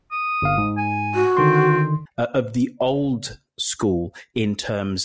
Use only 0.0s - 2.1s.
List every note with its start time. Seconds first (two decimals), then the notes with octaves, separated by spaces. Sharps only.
0.11 D#6
0.42 G1 F5
0.58 G#2
0.77 G#5
1.15 F#4
1.37 D3 D#3 C4 C6